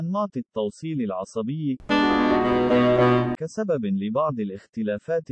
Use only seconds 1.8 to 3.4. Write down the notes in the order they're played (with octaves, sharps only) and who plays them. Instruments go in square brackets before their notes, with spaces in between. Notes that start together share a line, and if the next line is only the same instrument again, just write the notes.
[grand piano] G#3 B3 [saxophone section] D4
[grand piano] F#4
F4 G#4
[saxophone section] B2
[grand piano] D#4 F#4
[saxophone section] B2
[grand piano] D#4 F#4
[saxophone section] B2 [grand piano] D#4 F#4
[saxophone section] B2 [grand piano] D4 F4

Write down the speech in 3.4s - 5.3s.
كسبب لبعض الاختلافات